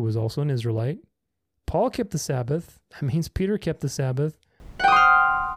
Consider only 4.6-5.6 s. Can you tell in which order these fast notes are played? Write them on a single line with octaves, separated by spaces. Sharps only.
F#5 G5 D#6 C6 F6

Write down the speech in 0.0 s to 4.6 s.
was also an Israelite. Paul kept the Sabbath. That means Peter kept the Sabbath,